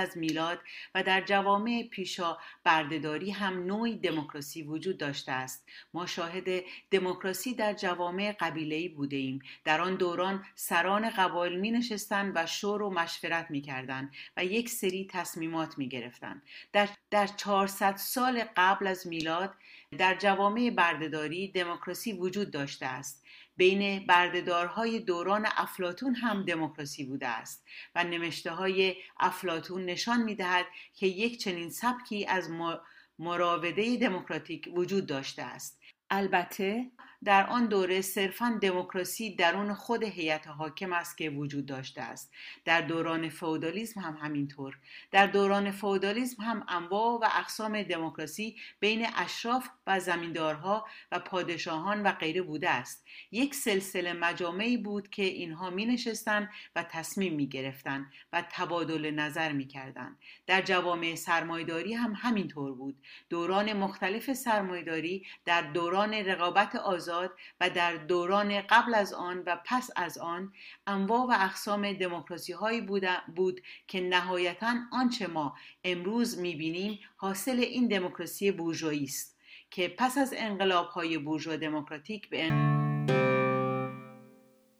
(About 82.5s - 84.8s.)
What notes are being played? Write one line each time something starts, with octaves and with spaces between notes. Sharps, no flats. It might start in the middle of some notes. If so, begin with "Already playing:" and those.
Already playing: D3 A3
C3 G3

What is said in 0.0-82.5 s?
از میلاد و در جوامع پیشا بردهداری هم نوعی دموکراسی وجود داشته است. ما شاهد دموکراسی در جوامع قبیله‌ای بوده ایم در آن دوران سران قبایل می نشستند و شور و مشورت می کردند و یک سری تصمیمات می گرفتند در در 400 سال قبل از میلاد در جوامع بردهداری دموکراسی وجود داشته است. بین بردهدارهای دوران افلاتون هم دموکراسی بوده است و نوشته های افلاتون نشان می دهد که یک چنین سبکی از مراوده دموکراتیک وجود داشته است. البته در آن دوره صرفا دموکراسی درون خود هیئت حاکم است که وجود داشته است. در دوران فئودالیسم هم همینطور. در دوران فئودالیسم هم انواع و اقسام دموکراسی بین اشراف و زمیندارها و پادشاهان و غیره بوده است. یک سلسله مجامعی بود که اینها می نشستن و تصمیم می گرفتن و تبادل نظر می کردن. در جوامع سرمایداری هم همینطور بود. دوران مختلف سرمایداری در دوران رقابت آزاد و در دوران قبل از آن و پس از آن انواع و اقسام دموکراسی هایی بود که نهایتا آنچه ما امروز می‌بینیم حاصل این دموکراسی بورژوایی است که پس از انقلاب های بورژوا دموکراتیک